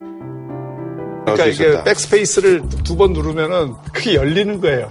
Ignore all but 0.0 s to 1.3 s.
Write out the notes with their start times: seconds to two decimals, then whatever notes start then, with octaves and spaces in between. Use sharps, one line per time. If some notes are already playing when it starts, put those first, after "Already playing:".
Already playing: G3 E4
0.20 C3 E4
0.49 C3 D4 F4
0.77 E3 E4 G4
0.98 G4 B4
1.06 G3